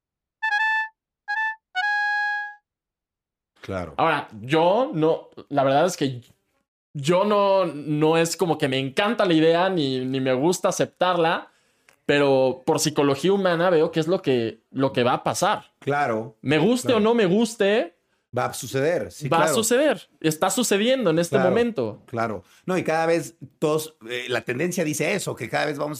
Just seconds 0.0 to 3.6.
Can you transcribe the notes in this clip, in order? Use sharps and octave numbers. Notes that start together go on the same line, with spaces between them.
A5
G#5
A5
G#5
A5
F#5
G#5